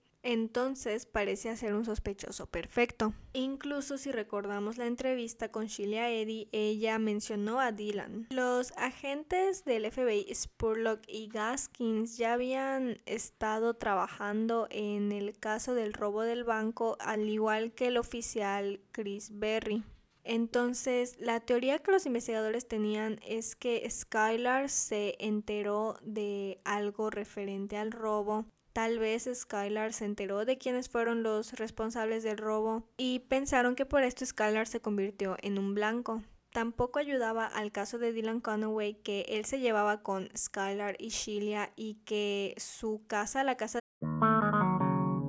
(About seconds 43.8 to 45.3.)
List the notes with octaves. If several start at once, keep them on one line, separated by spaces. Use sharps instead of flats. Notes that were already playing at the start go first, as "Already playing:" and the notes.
D#2
A3
D#2 G#3
G#3
F#3
C#3 F#3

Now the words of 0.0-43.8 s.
Entonces parece ser un sospechoso perfecto. Incluso si recordamos la entrevista con Sheila Eddy, ella mencionó a Dylan. Los agentes del FBI Spurlock y Gaskins ya habían estado trabajando en el caso del robo del banco, al igual que el oficial Chris Berry. Entonces, la teoría que los investigadores tenían es que Skylar se enteró de algo referente al robo Tal vez Skylar se enteró de quiénes fueron los responsables del robo y pensaron que por esto Skylar se convirtió en un blanco. Tampoco ayudaba al caso de Dylan Conaway que él se llevaba con Skylar y Sheila y que su casa, la casa